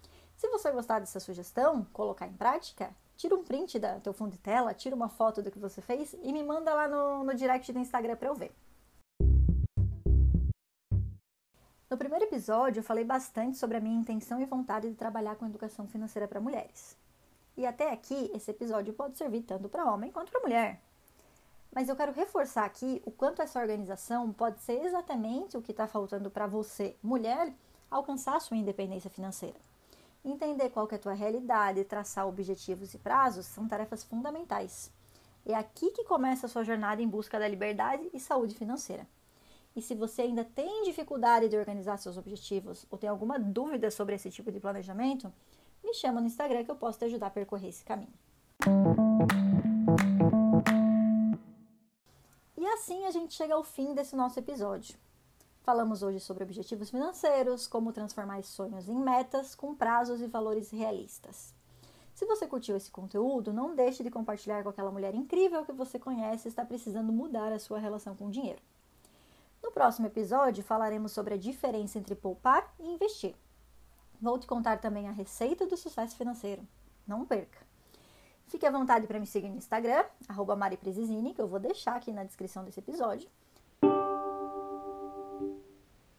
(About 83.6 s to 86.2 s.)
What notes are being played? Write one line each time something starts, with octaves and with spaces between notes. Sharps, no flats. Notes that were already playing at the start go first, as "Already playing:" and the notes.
D4 G4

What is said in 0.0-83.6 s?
Se você gostar dessa sugestão, colocar em prática, tira um print da teu fundo de tela, tira uma foto do que você fez e me manda lá no, no direct do Instagram para eu ver. No primeiro episódio, eu falei bastante sobre a minha intenção e vontade de trabalhar com educação financeira para mulheres. E até aqui, esse episódio pode servir tanto para homem quanto para mulher. Mas eu quero reforçar aqui o quanto essa organização pode ser exatamente o que está faltando para você, mulher, alcançar sua independência financeira. Entender qual é a tua realidade, traçar objetivos e prazos são tarefas fundamentais. É aqui que começa a sua jornada em busca da liberdade e saúde financeira. E se você ainda tem dificuldade de organizar seus objetivos ou tem alguma dúvida sobre esse tipo de planejamento, me chama no Instagram que eu posso te ajudar a percorrer esse caminho. E assim a gente chega ao fim desse nosso episódio. Falamos hoje sobre objetivos financeiros, como transformar sonhos em metas com prazos e valores realistas. Se você curtiu esse conteúdo, não deixe de compartilhar com aquela mulher incrível que você conhece e está precisando mudar a sua relação com o dinheiro. No próximo episódio, falaremos sobre a diferença entre poupar e investir. Vou te contar também a receita do sucesso financeiro. Não perca! Fique à vontade para me seguir no Instagram, arroba que eu vou deixar aqui na descrição desse episódio